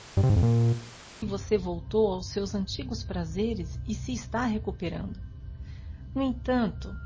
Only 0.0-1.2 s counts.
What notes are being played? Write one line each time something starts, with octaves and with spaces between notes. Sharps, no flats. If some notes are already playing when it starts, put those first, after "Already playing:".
G2
C3
G#2
F2
A#2